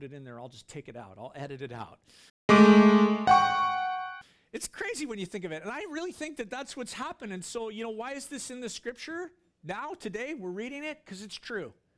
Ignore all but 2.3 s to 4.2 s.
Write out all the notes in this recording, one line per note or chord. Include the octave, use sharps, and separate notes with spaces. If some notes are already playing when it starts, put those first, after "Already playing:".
G#3 A3 D6
F#5 G5 C#6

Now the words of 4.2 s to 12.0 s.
It's crazy when you think of it. And I really think that that's what's happened. And so, you know, why is this in the scripture? Now, today, we're reading it because it's true.